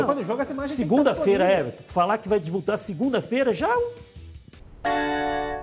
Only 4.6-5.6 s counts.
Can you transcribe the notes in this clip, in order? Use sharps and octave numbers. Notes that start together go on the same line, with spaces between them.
D3 D4 F#4 F5 F#5 A5 G#6 A#6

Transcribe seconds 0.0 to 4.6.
quando joga essa imagem que Segunda-feira. Everton, falar que vai divulgar segunda-feira já...